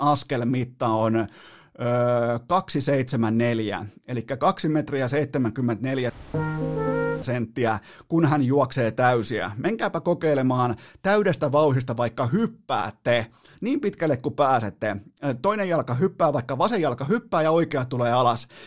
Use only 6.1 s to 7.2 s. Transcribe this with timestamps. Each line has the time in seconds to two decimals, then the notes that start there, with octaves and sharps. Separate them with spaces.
6.34 D#3 A#4
6.61 C4
6.74 A4
6.86 C4
6.93 A#4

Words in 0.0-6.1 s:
askelmitta on 274, eli 2 metriä 74